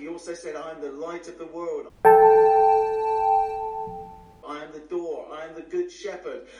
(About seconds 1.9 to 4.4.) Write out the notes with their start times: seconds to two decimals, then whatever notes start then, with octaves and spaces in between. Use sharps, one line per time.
2.05 A4 G5 A5